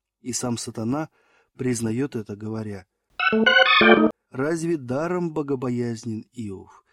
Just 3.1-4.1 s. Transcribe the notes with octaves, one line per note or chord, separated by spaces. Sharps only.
F#5 E6
A3
C5 F#5 F#6
C#6 D#6 A6
A3 F4 D5 G5
A3 D#4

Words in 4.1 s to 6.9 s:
Разве даром богобоязнен Иов?